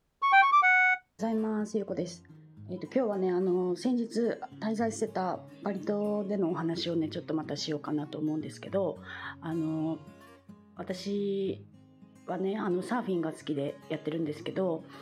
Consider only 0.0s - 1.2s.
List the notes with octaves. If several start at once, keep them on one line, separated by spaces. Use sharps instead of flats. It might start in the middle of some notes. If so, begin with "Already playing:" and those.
C#6
G5
C#6
D6
F#5